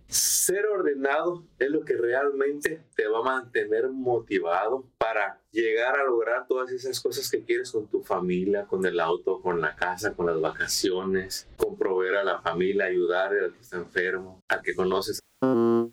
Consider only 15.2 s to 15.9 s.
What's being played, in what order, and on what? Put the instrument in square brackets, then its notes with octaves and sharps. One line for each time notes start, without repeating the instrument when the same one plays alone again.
[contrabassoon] C3
A#2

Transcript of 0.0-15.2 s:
Ser ordenado es lo que realmente te va a mantener motivado para llegar a lograr todas esas cosas que quieres con tu familia, con el auto, con la casa, con las vacaciones, con proveer a la familia, ayudar al que está enfermo, al que conoces,